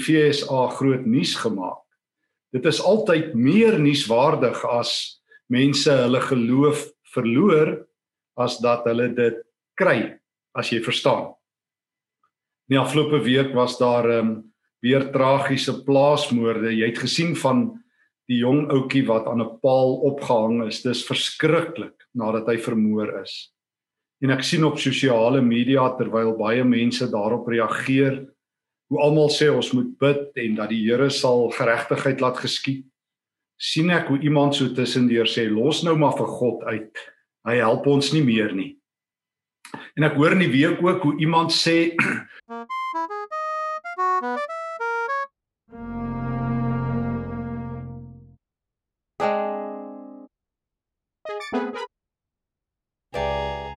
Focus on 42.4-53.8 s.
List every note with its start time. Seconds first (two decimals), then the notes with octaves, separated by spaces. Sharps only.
42.50 A#3
42.70 C6
42.94 E4
43.10 G#4
43.32 D#5
43.85 F5
43.98 F#4
44.22 B3
44.36 D5
44.49 E5
44.80 A#4
45.08 C#5
45.72 F1 A#3
49.20 G#3 C4 D4 G#4
51.25 G#4 D#5
51.40 D6 A6 C#7 D7
51.52 A3 B3 C4 G#4 A4 B4
51.73 G#4 A#4 B4 B5
53.14 C#2 G4 G#4 B4 D5 E5 G5 A#5